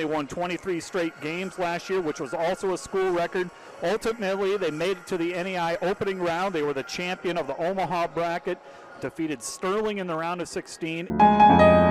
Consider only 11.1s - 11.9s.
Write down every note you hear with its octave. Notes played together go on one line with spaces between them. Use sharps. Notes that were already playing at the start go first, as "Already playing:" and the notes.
Already playing: D2 F3
G#3 G#5
G#5
F2
D#5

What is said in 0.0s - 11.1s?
they won 23 straight games last year, which was also a school record. Ultimately, they made it to the NAIA opening round. They were the champion of the Omaha bracket defeated Sterling in the round of 16